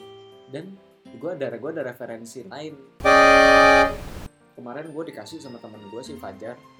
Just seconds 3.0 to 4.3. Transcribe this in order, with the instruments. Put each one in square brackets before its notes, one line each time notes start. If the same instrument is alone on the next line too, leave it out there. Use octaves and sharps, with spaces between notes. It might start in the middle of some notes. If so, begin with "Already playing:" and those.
[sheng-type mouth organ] C#4 G#4 D5 D#5 G5 D6